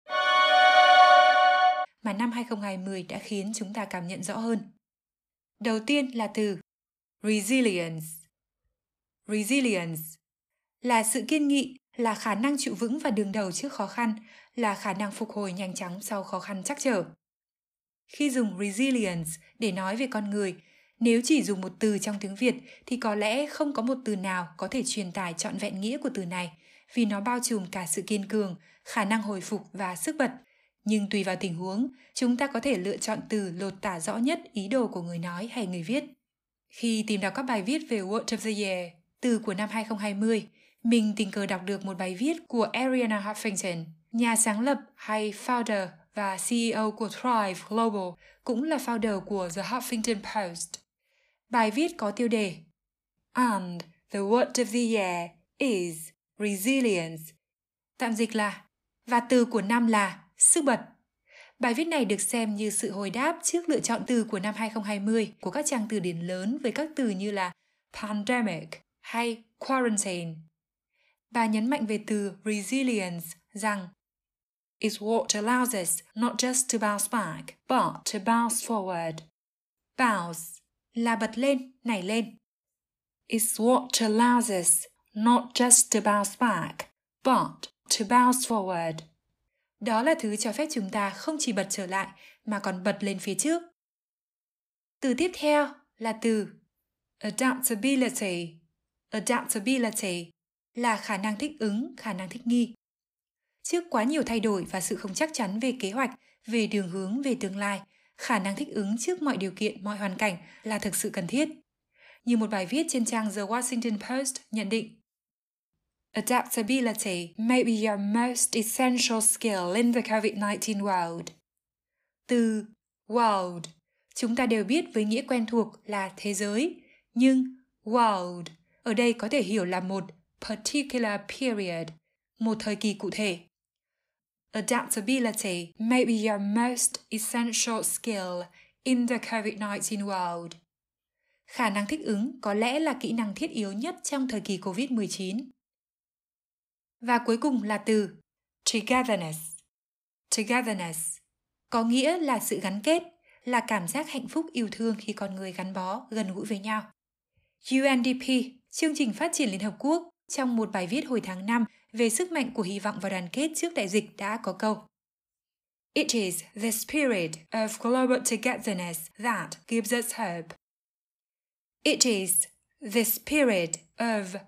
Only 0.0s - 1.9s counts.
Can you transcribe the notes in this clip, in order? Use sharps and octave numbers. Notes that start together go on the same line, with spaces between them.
D5 D#5 F#5 C#6 F#6